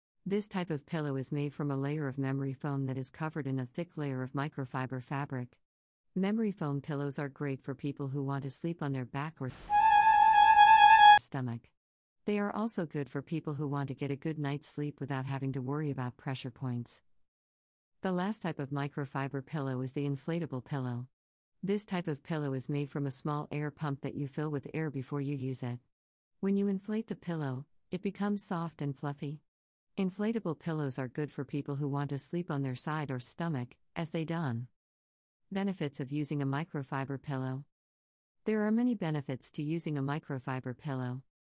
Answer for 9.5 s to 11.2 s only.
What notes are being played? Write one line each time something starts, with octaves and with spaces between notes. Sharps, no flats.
G#5
A5
G#5
A5
G#5
A5
G#5
A5
G#5
A5
G#5
A5
G#5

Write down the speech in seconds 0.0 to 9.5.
This type of pillow is made from a layer of memory foam that is covered in a thick layer of microfiber fabric. Memory foam pillows are great for people who want to sleep on their back or